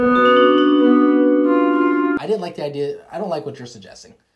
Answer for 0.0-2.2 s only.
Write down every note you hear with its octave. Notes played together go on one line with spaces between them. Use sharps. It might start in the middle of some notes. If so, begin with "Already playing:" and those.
Already playing: B3
F#4
C#4
D4
D4
B3
F4
F4